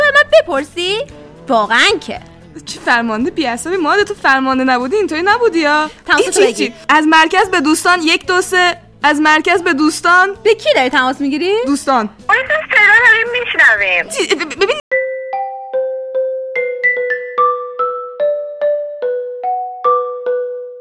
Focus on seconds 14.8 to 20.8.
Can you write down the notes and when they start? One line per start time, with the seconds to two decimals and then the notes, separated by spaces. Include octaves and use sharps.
14.91 C5 B6
15.33 G5
15.74 C5
16.15 C5
16.56 B4 C7
16.84 B6
16.97 B4
17.10 A6
17.38 B4 D6
17.79 B4 E6
18.20 D5
18.62 D5
19.02 B4
19.44 F#5
19.84 B4 D6
20.26 B4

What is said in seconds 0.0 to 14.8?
من بپرسی؟ واقعا که. چی فرمانده بی حسابی ماده تو فرمانده نبودی اینطوری نبودی یا؟ تماس این تو. چی؟ از مرکز به دوستان یک دو سه از مرکز به دوستان؟ به کی داری تماس می‌گیری؟ دوستان. ببین